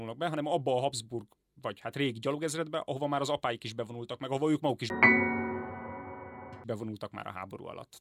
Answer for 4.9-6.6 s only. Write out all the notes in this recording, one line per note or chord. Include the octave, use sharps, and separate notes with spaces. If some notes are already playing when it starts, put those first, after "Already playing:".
Already playing: A#6
B6 C#7